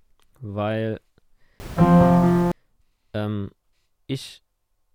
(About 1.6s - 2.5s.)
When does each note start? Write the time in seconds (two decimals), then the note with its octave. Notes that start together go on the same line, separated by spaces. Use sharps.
1.78 F3 C4
2.00 C3
2.23 F3